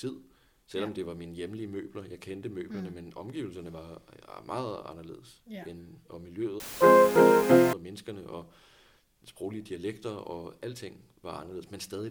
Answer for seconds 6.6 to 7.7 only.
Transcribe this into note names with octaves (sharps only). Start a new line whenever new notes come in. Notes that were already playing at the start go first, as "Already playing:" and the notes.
F3 G#3 C4 C5
F3 G#3 C4 A#4
C3 F3 C4 F4